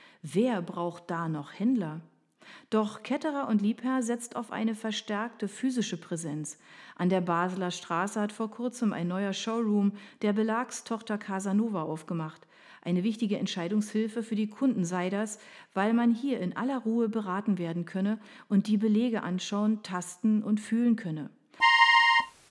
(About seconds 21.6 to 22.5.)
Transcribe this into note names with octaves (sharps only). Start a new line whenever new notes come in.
A#5 C6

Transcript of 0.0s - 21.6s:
Wer braucht da noch Händler? Doch Ketterer und Liebherr setzt auf eine verstärkte physische Präsenz. An der Basler Straße hat vor kurzem ein neuer Showroom der Belagstochter Casanova aufgemacht. Eine wichtige Entscheidungshilfe für die Kunden sei das, weil man hier in aller Ruhe beraten werden könne und die Belege anschauen, tasten und fühlen könne.